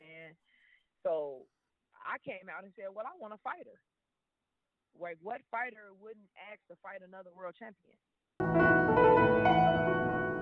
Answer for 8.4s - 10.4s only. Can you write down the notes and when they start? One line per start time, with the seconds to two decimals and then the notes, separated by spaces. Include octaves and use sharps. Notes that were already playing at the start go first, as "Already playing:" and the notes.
Already playing: B1 A2 E3 F#4
8.55 E4
8.59 B1 F#4
8.88 B1 A4
8.96 B4
9.04 A4
9.17 A2 B4
9.45 E3 F#5
9.66 E5
9.73 B1
9.87 F#4
10.02 B1
10.09 F#4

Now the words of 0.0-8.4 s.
saying? So I came out and said, "Well, I want to fight her." Like, what fighter wouldn't ask to fight another world champion?